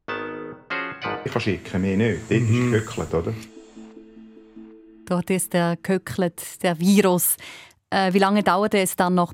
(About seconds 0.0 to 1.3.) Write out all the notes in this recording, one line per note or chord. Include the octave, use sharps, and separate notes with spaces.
G#1 D#3 B3 A5
F3 C#4 F#4 G#4 C5
G#1 G#2 F3 B4 D5 F#5